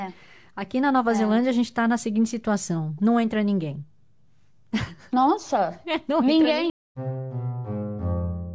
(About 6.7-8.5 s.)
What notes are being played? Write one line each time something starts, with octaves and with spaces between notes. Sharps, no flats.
C3
B2
G#2
F2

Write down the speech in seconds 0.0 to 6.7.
É. Aqui na Nova Zelândia a gente está na seguinte situação: não entra ninguém. Nossa, Não Ninguém?